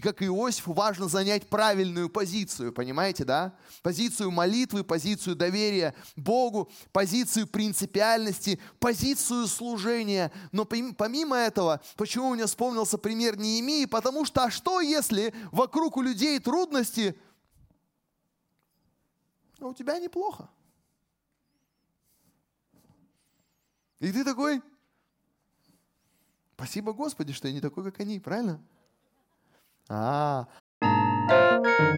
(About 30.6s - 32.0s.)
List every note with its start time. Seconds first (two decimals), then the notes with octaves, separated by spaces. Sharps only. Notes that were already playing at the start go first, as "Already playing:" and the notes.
30.82 G#2 B2 A#3 D4 A5 A#5
31.29 F4 C5 C#5 E5
31.51 A#3
31.64 A#4 G#6 C#7
31.79 F#2 D3 D#3